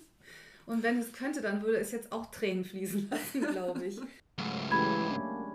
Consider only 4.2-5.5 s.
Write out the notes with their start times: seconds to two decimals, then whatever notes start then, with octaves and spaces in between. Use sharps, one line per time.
4.38 C#2 G#2 F#3 A3
4.71 C#3 E3 G#3 A3 G4 B5 G#6
5.10 A#3 C#4 D4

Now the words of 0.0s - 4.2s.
Und wenn es könnte, dann würde es jetzt auch Tränen fließen lassen, glaube ich.